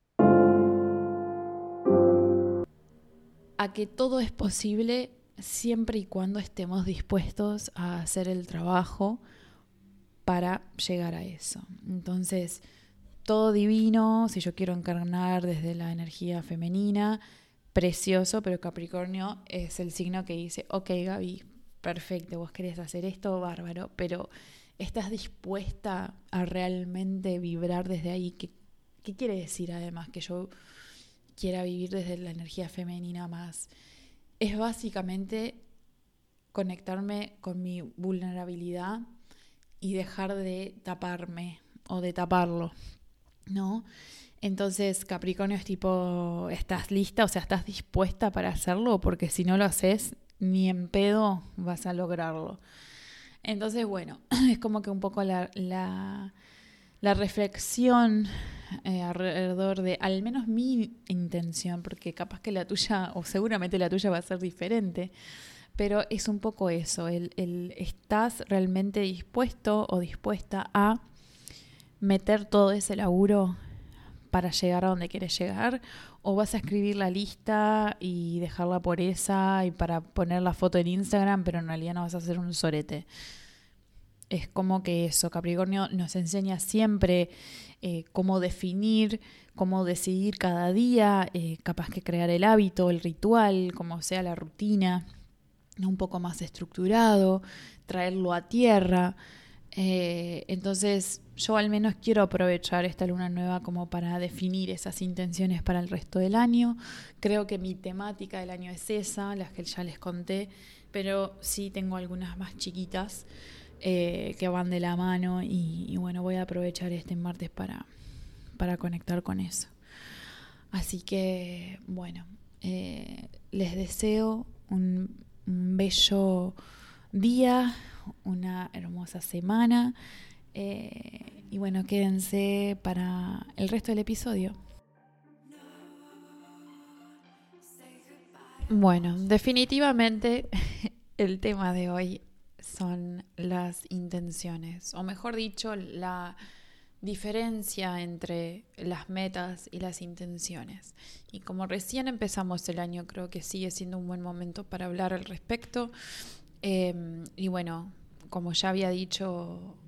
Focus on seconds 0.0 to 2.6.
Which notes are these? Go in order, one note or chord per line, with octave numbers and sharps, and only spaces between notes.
G2 D3 G#3 C4 F4
G2 F3 C4 G4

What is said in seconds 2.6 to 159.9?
a que todo es posible siempre y cuando estemos dispuestos a hacer el trabajo para llegar a eso. Entonces, todo divino, si yo quiero encarnar desde la energía femenina, precioso, pero Capricornio es el signo que dice, ok Gaby, perfecto, vos querés hacer esto, bárbaro, pero ¿estás dispuesta a realmente vibrar desde ahí? ¿Qué, qué quiere decir además que yo quiera vivir desde la energía femenina más? Es básicamente conectarme con mi vulnerabilidad y dejar de taparme o de taparlo, ¿no? Entonces Capricornio es tipo, ¿estás lista? O sea, ¿estás dispuesta para hacerlo? Porque si no lo haces, ni en pedo vas a lograrlo. Entonces, bueno, es como que un poco la, la, reflexión eh, alrededor de al menos mi intención, porque capaz que la tuya, o seguramente la tuya va a ser diferente, pero es un poco eso, el, el, estás realmente dispuesto o dispuesta a meter todo ese laburo para llegar a donde quieres llegar o vas a escribir la lista y dejarla por esa y para poner la foto en Instagram, pero en realidad no vas a hacer un sorete. es como que eso, Capricornio nos enseña siempre eh, cómo definir, cómo decidir cada día, eh, capaz que crear el hábito, el ritual, como sea la rutina, un poco más estructurado, traerlo a tierra. Eh, entonces yo al menos quiero aprovechar esta luna nueva como para definir esas intenciones para el resto del año. Creo que mi temática del año es esa, las que ya les conté, pero sí tengo algunas más chiquitas eh, que van de la mano y, bueno, voy a aprovechar este martes para, para conectar con eso. Así que bueno, eh, les deseo un bello día, una hermosa semana. Eh, y bueno, quédense para el resto del episodio. Bueno, definitivamente el tema de hoy son las intenciones, o mejor dicho, la diferencia entre las metas y las intenciones. Y como recién empezamos el año, creo que sigue siendo un buen momento para hablar al respecto. Em, y bueno, como ya había dicho